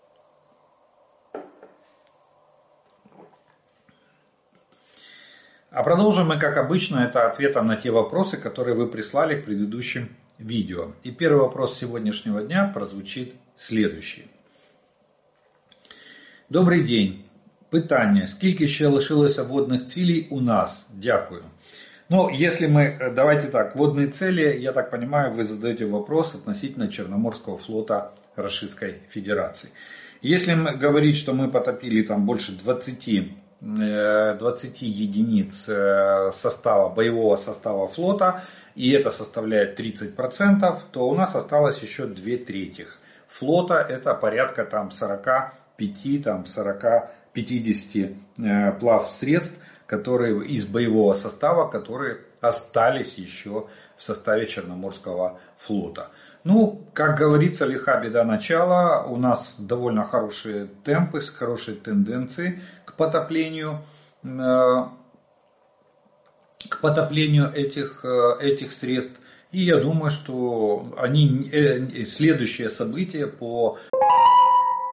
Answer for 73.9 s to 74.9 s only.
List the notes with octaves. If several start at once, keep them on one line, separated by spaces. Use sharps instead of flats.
C5
G#5
B5
A#5
B5